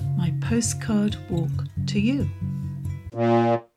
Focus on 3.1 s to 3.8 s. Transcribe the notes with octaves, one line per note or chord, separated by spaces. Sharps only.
A#2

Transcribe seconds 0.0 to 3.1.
My Postcard Walk to You.